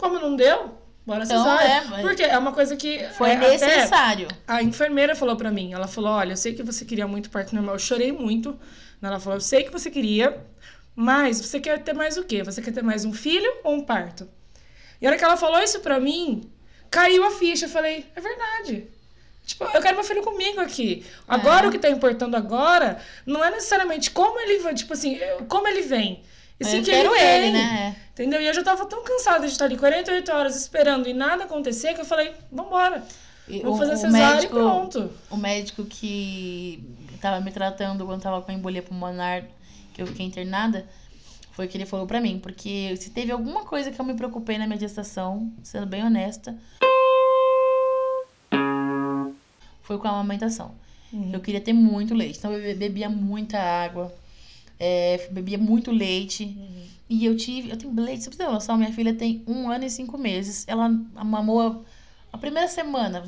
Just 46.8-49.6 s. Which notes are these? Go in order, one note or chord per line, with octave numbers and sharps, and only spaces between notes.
C5
C#3